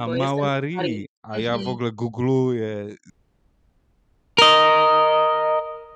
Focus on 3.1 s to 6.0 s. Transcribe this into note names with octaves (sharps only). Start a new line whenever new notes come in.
A#4 D#5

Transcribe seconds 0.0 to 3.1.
A Małari, a ja w mhm. ogóle googluję,